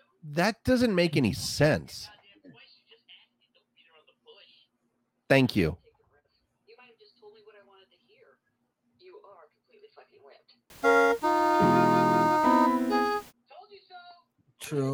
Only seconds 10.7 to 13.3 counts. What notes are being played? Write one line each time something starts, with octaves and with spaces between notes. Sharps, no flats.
C#4 A#4 F5
D#4 F4
B2 E3 G#3
B3 C4 E4 B5
G#4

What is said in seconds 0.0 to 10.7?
That doesn't make any sense. Thank you. Take a risk. You might have just told me what I wanted to hear. You are completely fucking whipped.